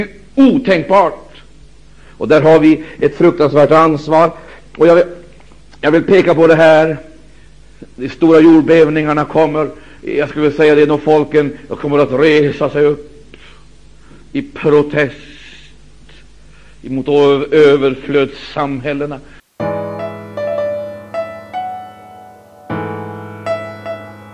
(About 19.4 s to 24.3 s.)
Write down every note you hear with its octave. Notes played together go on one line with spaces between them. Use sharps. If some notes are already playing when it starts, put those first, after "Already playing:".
G#2 E3 G#3 D5
E5
D5
E5
D5
E5
F#5
G#2 E3 A3
E5
E5